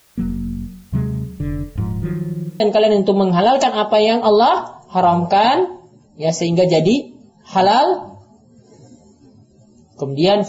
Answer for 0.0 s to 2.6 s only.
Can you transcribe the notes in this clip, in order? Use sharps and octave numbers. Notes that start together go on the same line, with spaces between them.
F1 F#3 A#3
D#2 C3 F#3 G#3
F1 D3
D#1 G#2 F3
D#3 F3 F#3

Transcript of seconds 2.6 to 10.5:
dan kalian itu menghalalkan apa yang Allah haramkan ya sehingga jadi halal. Kemudian